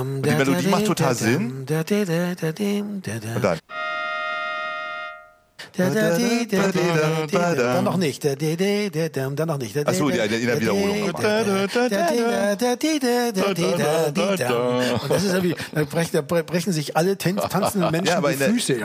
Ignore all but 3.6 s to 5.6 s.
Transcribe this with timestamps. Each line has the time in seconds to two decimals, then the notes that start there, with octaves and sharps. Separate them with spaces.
3.72 D#5 F5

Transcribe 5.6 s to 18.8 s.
Dann noch nicht. Dann noch nicht. Achso, in der Wiederholung. Und das ist irgendwie, da brechen sich alle tanzenden Menschen die Füße.